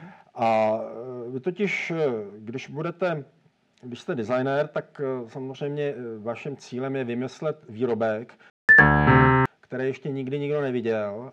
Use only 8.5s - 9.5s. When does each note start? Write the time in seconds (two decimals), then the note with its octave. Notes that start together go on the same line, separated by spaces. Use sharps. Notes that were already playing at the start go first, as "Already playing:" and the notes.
8.69 A6
8.78 D2 G#6
9.07 C3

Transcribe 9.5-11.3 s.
který ještě nikdy nikdo neviděl